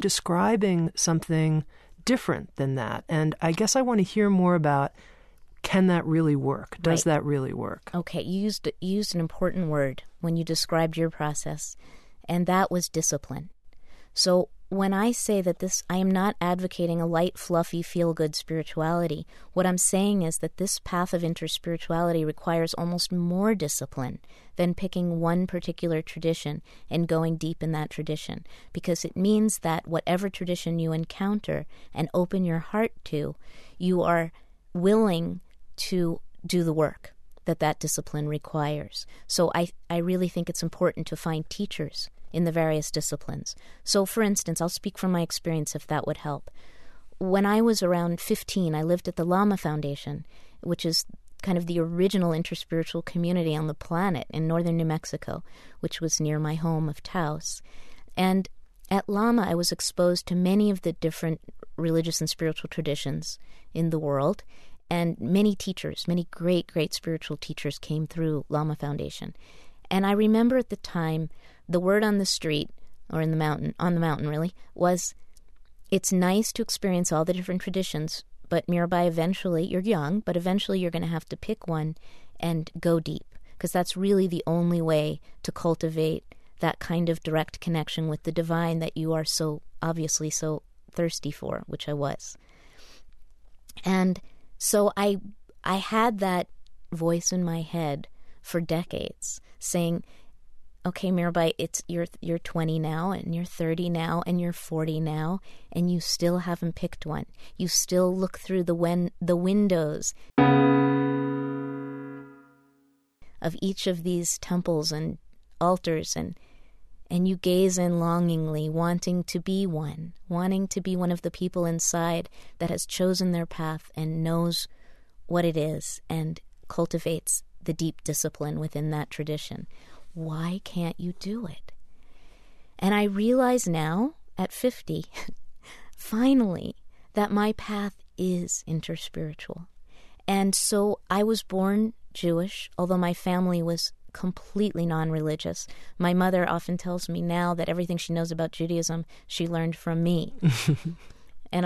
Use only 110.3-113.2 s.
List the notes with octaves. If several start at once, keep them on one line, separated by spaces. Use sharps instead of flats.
C#3 B3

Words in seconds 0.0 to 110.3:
describing something different than that. And I guess I want to hear more about can that really work? Does right. that really work? Okay, you used you used an important word when you described your process, and that was discipline. So when I say that this, I am not advocating a light, fluffy, feel good spirituality. What I'm saying is that this path of interspirituality requires almost more discipline than picking one particular tradition and going deep in that tradition, because it means that whatever tradition you encounter and open your heart to, you are willing to do the work that that discipline requires. So I, I really think it's important to find teachers in the various disciplines. So, for instance, I'll speak from my experience if that would help. When I was around 15, I lived at the Lama Foundation, which is kind of the original interspiritual community on the planet in northern New Mexico, which was near my home of Taos. And at Lama, I was exposed to many of the different religious and spiritual traditions in the world, and many teachers, many great, great spiritual teachers came through Lama Foundation. And I remember at the time, the word on the street, or in the mountain, on the mountain really, was it's nice to experience all the different traditions, but Mirabai, eventually, you're young, but eventually you're going to have to pick one and go deep, because that's really the only way to cultivate that kind of direct connection with the divine that you are so obviously so thirsty for, which I was. And so I I had that voice in my head for decades, saying, "Okay, Mirabai, it's you're you're 20 now, and you're 30 now, and you're 40 now, and you still haven't picked one. You still look through the wen- the windows